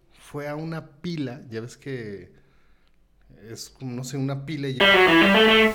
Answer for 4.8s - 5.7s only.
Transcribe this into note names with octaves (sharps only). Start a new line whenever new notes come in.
G3
F#3
E3
G3
A3
A3